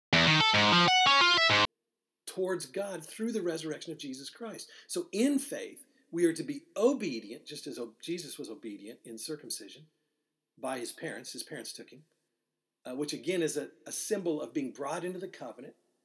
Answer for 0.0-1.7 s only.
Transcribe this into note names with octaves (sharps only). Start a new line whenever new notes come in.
E2
D#3
A4
G#2
F3
F#5
C#4
F4
E5
G#2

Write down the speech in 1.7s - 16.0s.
towards God through the resurrection of Jesus Christ. So in faith, we are to be obedient, just as Jesus was obedient in circumcision by his parents. His parents took him, uh, which again is a, a, symbol of being brought into the covenant.